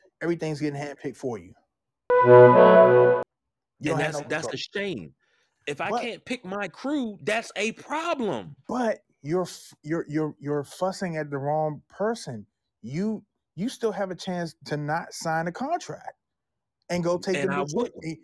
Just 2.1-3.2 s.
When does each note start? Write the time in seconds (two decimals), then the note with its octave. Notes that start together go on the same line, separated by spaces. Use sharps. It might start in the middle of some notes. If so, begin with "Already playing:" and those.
Already playing: B4
2.23 B2
2.52 F#3 A3
2.81 B2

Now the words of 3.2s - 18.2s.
You and that's no that's a shame. If I But- can't pick my crew, that's a problem. but you're you're you're you're fussing at the wrong person. You you still have a chance to not sign a contract and go take And the Detroit.